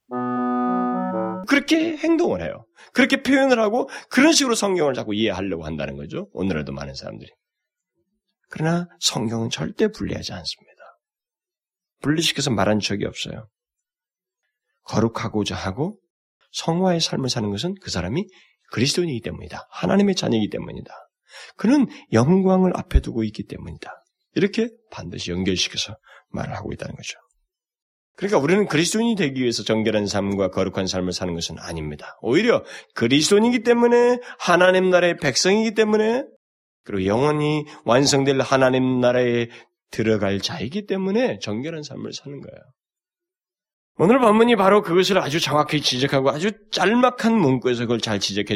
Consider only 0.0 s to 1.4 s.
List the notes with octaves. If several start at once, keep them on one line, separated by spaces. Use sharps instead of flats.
B2 B3
B2
F#3
F#3
A2